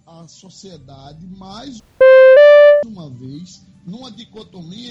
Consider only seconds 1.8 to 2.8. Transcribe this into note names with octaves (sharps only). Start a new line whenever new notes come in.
C5
D5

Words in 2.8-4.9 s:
uma vez, numa dicotomia